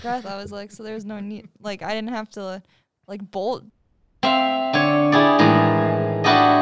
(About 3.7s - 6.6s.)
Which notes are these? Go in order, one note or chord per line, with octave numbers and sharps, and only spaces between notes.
C4 E5 F5
D3 C#5
E4 G4 G#4 D5
A2 D#3 E3 G#3
D4 E4 F#4 G4 A4 D#5